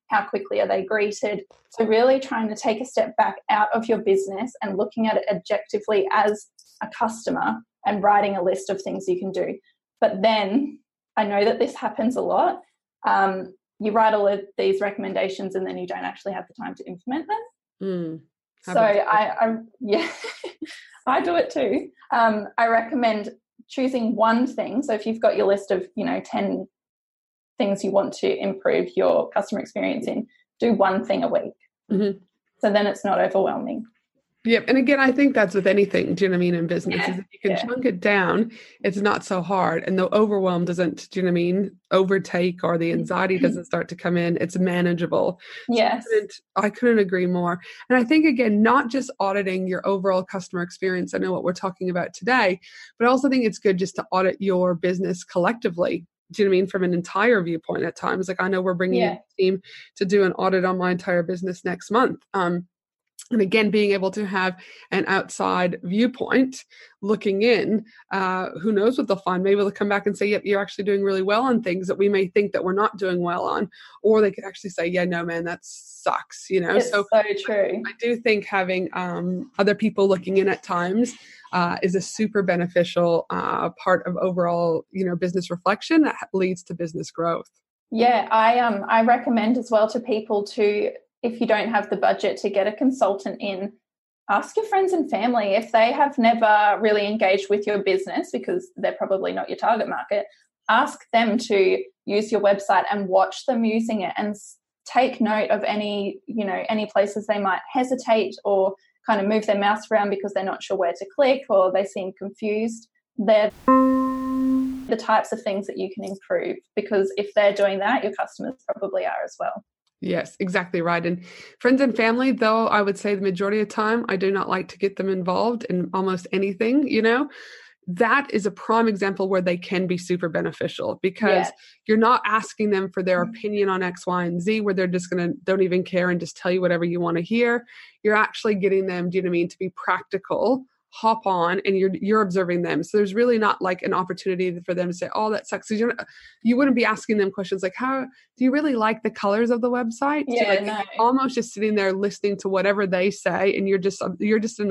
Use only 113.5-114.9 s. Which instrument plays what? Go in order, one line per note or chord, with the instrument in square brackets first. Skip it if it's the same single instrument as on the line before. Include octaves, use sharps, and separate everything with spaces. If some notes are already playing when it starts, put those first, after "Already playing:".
[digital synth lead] C4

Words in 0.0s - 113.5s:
How quickly are they greeted? So really trying to take a step back out of your business and looking at it objectively as a customer and writing a list of things you can do. But then i know that this happens a lot um, you write all of these recommendations and then you don't actually have the time to implement them. Mm, so. I, I yeah i do it too. Um, i recommend choosing one thing. So if you've got your list of you know 10 things you want to improve your customer experience in do one thing a week Mhm. so then it's not overwhelming Yep. And again, I think that's with anything. Do you know what I mean? In business, Yeah, is if you can yeah. chunk it down, it's not so hard. And the overwhelm doesn't, do you know what I mean? Overtake or the anxiety doesn't start to come in. It's manageable. yes couldn't, I couldn't agree more. And I think, again, not just auditing your overall customer experience. I know what we're talking about today, but I also think it's good just to audit your business collectively. Do you know what I mean? From an entire viewpoint at times. Like I know we're bringing Yeah. a team to do an audit on my entire business next month. Um, and again, being able to have an outside viewpoint looking in, uh, who knows what they'll find? Maybe they'll come back and say, yep, you're actually doing really well on things that we may think that we're not doing well on. Or they could actually say, yeah, no, man, that sucks, you know? it's so so true I do think having um, other people looking in at times uh, is a super beneficial uh, part of overall, you know, business reflection that leads to business growth. Yeah, I um I recommend as well to people to if you don't have the budget to get a consultant in, ask your friends and family if they have never really engaged with your business because they're probably not your target market. Ask them to use your website and watch them using it and take note of any, you know, any places they might hesitate or kind of move their mouse around because they're not sure where to click or they seem confused they're